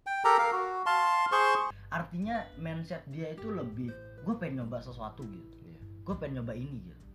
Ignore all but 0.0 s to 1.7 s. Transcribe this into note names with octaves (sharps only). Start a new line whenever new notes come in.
G5
G4 A4 A#4 A#5
A#4 F5
F#4
F5 A5 C6
G#4 C5 C6 C#6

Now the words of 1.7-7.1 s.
Artinya mindset dia itu lebih, gue pengen nyoba sesuatu gitu. Gue pengen nyoba ini gitu.